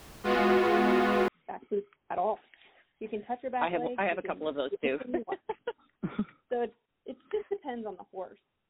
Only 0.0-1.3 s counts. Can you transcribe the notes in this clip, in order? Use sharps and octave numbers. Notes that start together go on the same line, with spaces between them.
G#3 B3 F4 F#4